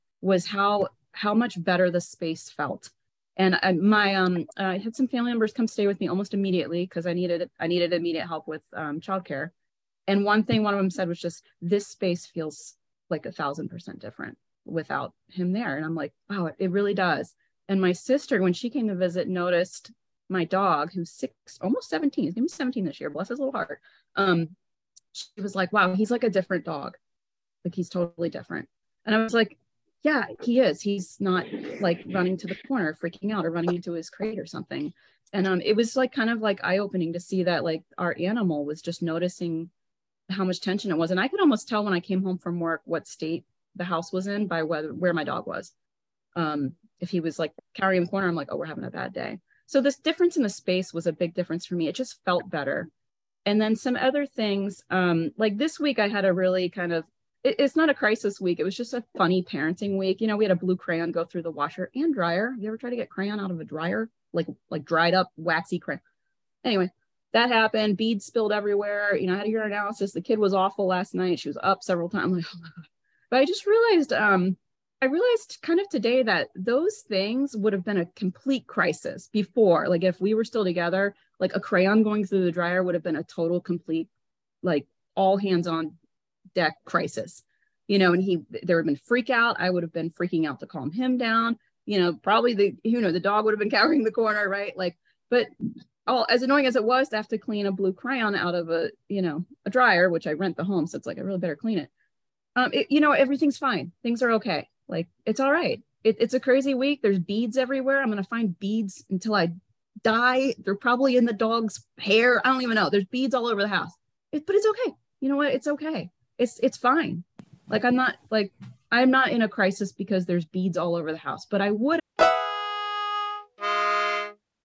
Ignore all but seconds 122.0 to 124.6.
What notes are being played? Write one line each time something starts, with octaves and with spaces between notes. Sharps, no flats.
G#4 B4 E5 F#5
G#3 F4 D#5